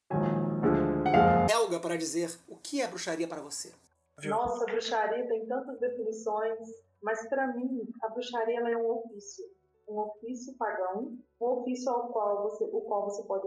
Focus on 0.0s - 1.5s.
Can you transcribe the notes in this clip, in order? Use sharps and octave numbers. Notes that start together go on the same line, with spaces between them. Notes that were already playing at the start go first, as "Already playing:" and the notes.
A#1 G#2 D#3 F#3 G#5
D2 D3 F3 G#3
F#5
F#1 F2 F3 G#3 F5